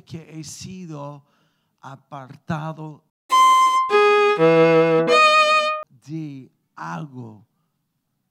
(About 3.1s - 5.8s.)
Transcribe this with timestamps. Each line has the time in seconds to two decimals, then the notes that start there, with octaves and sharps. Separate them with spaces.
3.31 C6
3.90 G#4
4.38 E3
5.08 D#5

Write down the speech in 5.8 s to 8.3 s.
de algo